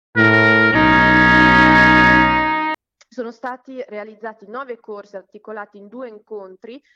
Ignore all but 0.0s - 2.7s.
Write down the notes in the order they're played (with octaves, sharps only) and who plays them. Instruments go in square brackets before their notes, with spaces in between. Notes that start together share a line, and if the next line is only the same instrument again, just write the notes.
[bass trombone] A2 [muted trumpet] A#4
[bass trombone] B1 [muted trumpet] C#4 [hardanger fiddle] D#4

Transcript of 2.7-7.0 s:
Sono stati realizzati nove corsi articolati in due incontri